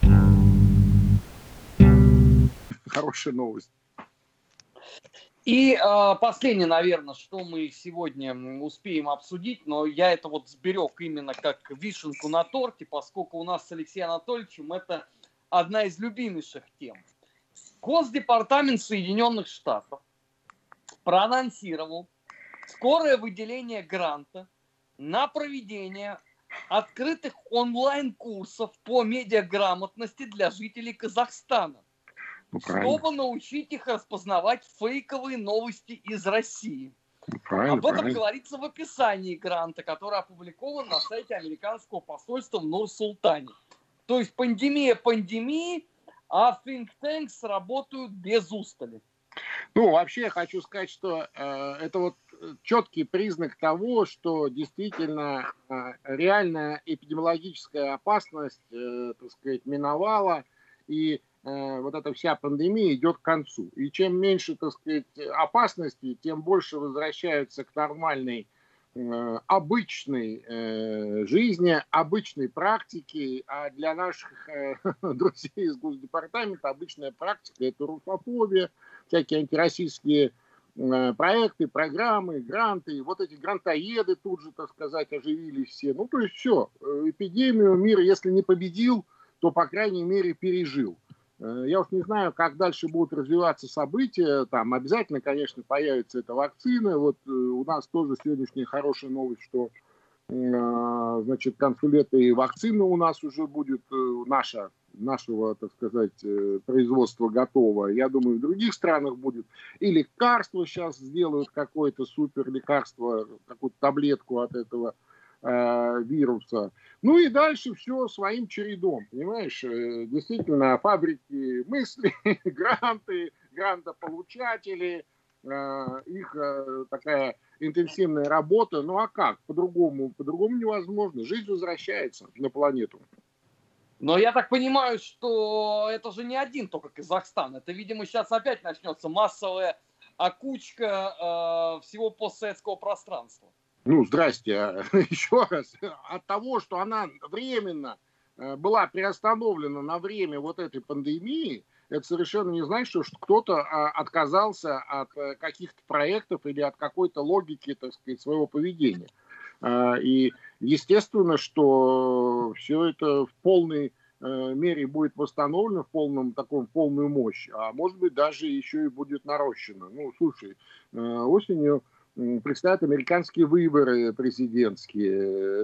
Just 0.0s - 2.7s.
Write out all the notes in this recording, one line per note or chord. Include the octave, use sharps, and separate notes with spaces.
G#1 G2
C#2 B2 G3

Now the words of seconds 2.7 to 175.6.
хорошая новость. И э, последнее, наверное, что мы сегодня успеем обсудить, но я это вот сберег именно как вишенку на торте, поскольку у нас с Алексеем Анатольевичем это одна из любимейших тем. Госдепартамент Соединенных Штатов проанонсировал скорое выделение гранта на проведение открытых онлайн-курсов по медиаграмотности для жителей Казахстана, ну, чтобы научить их распознавать фейковые новости из России. Ну, Об этом правильно. говорится в описании гранта, который опубликован на сайте американского посольства в Нур-Султане. То есть пандемия пандемии, а think tanks работают без устали. Ну, вообще я хочу сказать, что э, это вот четкий признак того, что действительно э, реальная эпидемиологическая опасность, э, так сказать, миновала, и э, вот эта вся пандемия идет к концу. И чем меньше, так сказать, опасности, тем больше возвращаются к нормальной обычной жизни, обычной практике, а для наших друзей из Госдепартамента обычная практика– это русофобия, всякие антироссийские Э, проекты, программы, гранты. Вот эти грантоеды тут же, так сказать, оживились все. Ну, то есть все. Э, эпидемию мир, если не победил, то, по крайней мере, пережил. Э, я уж не знаю, как дальше будут развиваться события. Там обязательно, конечно, появится эта вакцина. Вот у нас тоже сегодняшняя хорошая новость, что значит, консулета и вакцина у нас уже будет наша нашего, так сказать, э, производства готово. Я думаю, в других странах будет. И лекарство сейчас сделают какое-то супер лекарство, какую-то таблетку от этого э, вируса. Ну и дальше все своим чередом, понимаешь? Э, действительно, фабрики мысли, гранты, грантополучатели, э, их э, такая интенсивная работа. Ну а как? По-другому, по-другому невозможно. Жизнь возвращается на планету. Но я так понимаю, что это же не один только Казахстан. Это, видимо, сейчас опять начнется массовая окучка э, всего постсоветского пространства. Ну, здрасте, еще раз. От того, что она временно э, была приостановлена на время вот этой пандемии, это совершенно не значит, что кто-то а, отказался от э, каких-то проектов или от какой-то логики, так сказать, своего поведения. А, и естественно, что все это в полной э, мере будет восстановлено в полном таком полную мощь, а может быть даже еще и будет нарощено. Ну, слушай, э, осенью предстоят американские выборы президентские.